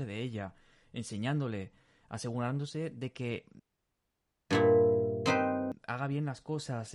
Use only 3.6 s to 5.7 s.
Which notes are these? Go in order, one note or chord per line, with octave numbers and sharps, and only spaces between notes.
G2 A#2 E4
C4 D#4 B4 C5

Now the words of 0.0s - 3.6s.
de ella, enseñándole, asegurándose de que